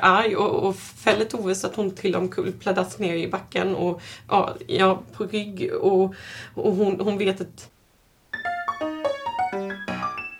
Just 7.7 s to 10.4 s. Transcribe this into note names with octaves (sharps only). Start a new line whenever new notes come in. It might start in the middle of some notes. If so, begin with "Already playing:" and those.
A6
F5
C#6
D#4
C#5
A#5
F#5
G3
G#6
B1
D6
E7